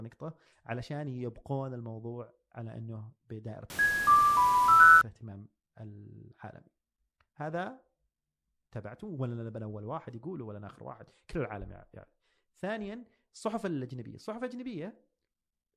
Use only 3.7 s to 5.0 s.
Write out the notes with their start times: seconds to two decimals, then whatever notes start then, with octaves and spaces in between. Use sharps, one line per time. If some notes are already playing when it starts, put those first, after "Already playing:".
3.79 G#6
4.07 D6
4.37 B5
4.68 E6
4.80 F#6